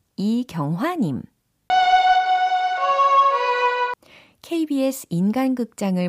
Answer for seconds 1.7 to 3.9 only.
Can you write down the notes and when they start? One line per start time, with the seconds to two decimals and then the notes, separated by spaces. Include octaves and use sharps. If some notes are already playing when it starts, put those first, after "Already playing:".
Already playing: F#5
2.28 F#5
2.80 C#5
3.34 B4